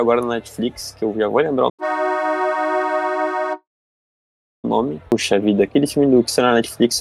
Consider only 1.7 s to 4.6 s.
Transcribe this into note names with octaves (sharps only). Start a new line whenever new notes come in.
D#4 F#4